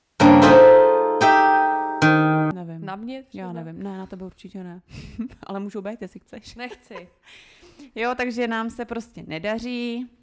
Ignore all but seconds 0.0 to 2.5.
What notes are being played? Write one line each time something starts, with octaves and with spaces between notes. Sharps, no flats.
G2 C#3 A#3 D4
D#4 F4 G#4 A4 C5 E5
D#4 G4 E5
D#3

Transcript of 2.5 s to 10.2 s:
nevím. Na mě třeba? Já nevím, ne, na tebe určitě ne. Ale můžu být, jestli chceš. Nechci. Jo, takže nám se prostě nedaří.